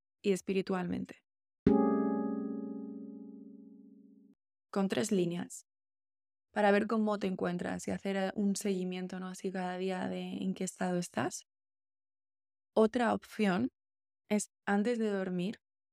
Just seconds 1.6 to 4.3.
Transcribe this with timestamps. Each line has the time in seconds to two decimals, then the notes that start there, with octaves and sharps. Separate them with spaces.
1.67 G3 A3 C4 C#4 G4 G#4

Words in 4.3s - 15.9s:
con tres líneas para ver cómo te encuentras y hacer eh, un seguimiento, ¿no? Así cada día de en qué estado estás. Otra opción es antes de dormir